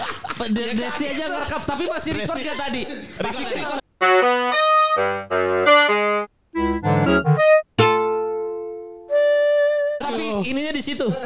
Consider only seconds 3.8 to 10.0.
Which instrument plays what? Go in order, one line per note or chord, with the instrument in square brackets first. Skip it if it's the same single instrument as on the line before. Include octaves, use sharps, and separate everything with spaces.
[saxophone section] F#3
B3
D#5
G2
F#2
D4
G#3
[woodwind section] C#2 E4
G#2 D3 E3 F#3 G#3 D4
D2 F#3 C#4 E4 G#4 F6
D3 D#3
D#5
[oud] F4 A4
[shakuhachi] D5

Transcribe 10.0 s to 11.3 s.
tapi ininya di situ.